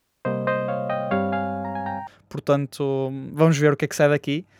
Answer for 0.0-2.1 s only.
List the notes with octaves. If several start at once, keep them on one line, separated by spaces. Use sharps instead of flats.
C3 G3 A#3 C5 D#5
C5 D#5
C#5 F5
D#5 G5
G2 G3 C4 C#5 F5
F5 G#5
A#5
G#5
G5 A#5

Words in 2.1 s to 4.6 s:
Portanto, vamos ver o que é que sai daqui.